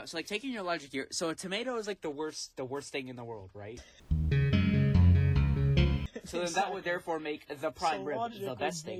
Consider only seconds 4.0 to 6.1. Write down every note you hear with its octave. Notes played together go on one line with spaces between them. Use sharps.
D#2
C#3
F#2 G#3
C#3
F2
C#3
C#2
C#3
C#2 F3